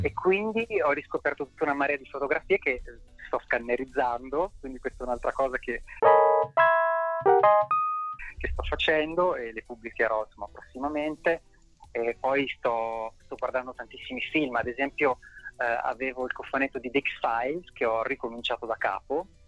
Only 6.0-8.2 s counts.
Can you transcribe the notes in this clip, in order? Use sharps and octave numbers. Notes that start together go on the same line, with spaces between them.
A4 A#4 C#5 D#5 G#5 B5
E5 B5 C6 E6 G#6
G4 A#4 F#5
D#5 G#5 C6
D#6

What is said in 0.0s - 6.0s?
E quindi ho riscoperto tutta una marea di fotografie che sto scannerizzando, quindi questa è un'altra cosa che,